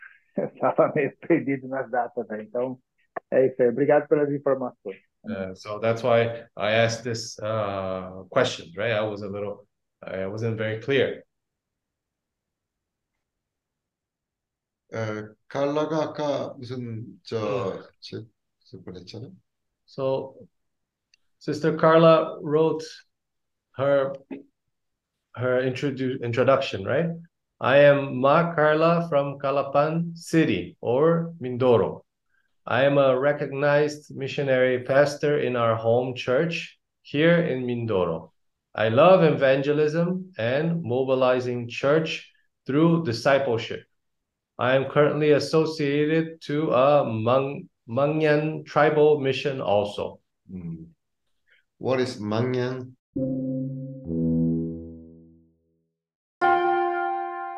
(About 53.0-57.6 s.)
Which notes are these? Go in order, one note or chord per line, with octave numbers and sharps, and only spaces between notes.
C#3 C4
E2
F4 G5